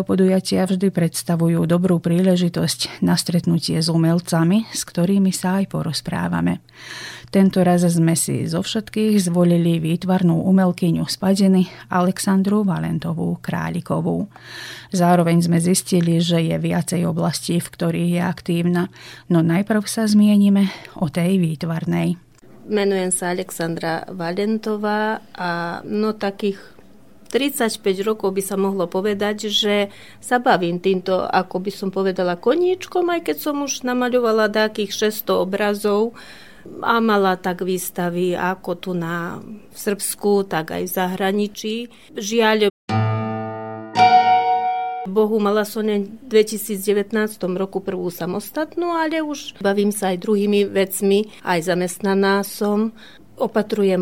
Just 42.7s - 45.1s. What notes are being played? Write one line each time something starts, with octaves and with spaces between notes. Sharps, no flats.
A2
A#4 F#5 A#5